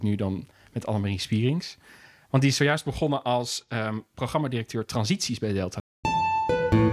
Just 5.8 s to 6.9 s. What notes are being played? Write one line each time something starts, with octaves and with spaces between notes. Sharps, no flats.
A5
B4
A2